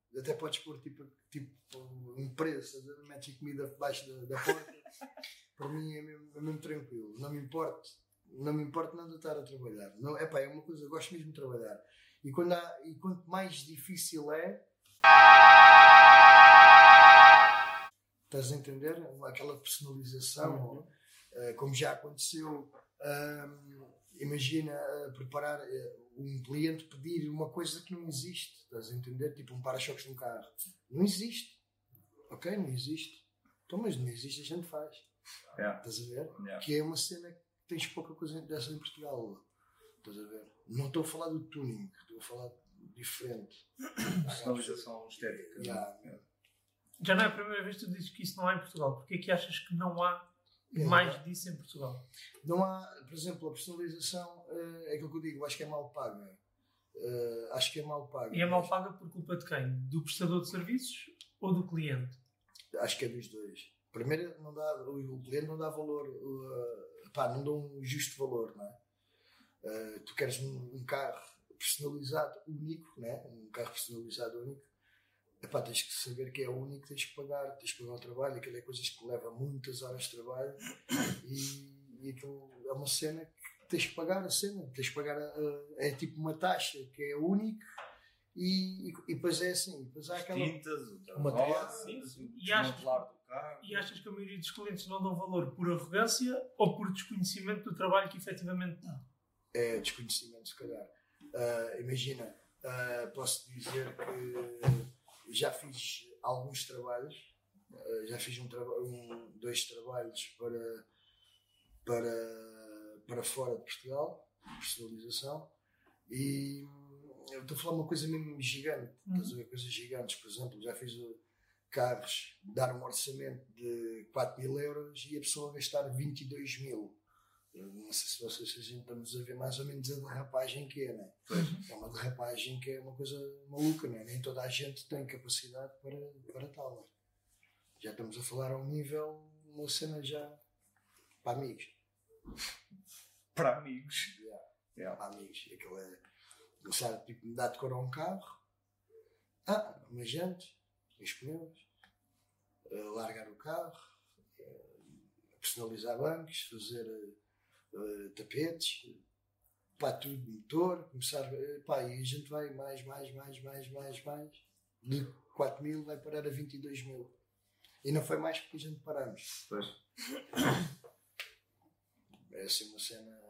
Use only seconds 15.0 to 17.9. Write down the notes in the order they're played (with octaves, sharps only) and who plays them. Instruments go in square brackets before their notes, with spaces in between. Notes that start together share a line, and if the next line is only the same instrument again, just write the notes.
[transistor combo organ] E5 G5 G#5 A#5 C#6 D#6